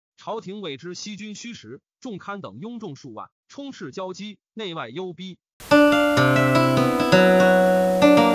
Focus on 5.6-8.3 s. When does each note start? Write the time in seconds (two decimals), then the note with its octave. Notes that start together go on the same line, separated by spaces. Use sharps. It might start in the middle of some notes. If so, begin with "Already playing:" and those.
5.71 D4
5.92 F5
6.17 C3
6.36 E5
6.55 E4
6.77 B3
7.00 E4
7.12 F#3
7.40 F#4
8.02 D4
8.17 A#3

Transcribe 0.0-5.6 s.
朝廷谓之西军虚实，众堪等拥众数万。冲斥交击，内外忧逼。